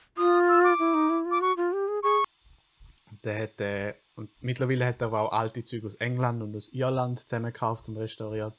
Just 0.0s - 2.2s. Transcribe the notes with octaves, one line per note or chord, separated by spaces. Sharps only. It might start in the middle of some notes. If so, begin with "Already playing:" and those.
F4 D#6
E6
D6
E4
D#4
E4
F4
D6
F#4 C#6
F4
G4
G#4
G#4 C#6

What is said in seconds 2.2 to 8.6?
und der hat, äh, und mittlerweile hat er aber auch alte Züge aus England und aus Irland zusammengekauft und restauriert.